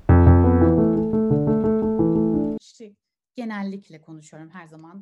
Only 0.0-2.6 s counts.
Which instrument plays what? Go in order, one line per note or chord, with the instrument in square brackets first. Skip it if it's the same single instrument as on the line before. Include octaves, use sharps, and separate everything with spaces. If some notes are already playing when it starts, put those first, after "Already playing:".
[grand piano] F2
F2
B3
E3
A3
A3
A3
D3
A3
A3
A3
E3
A3
D4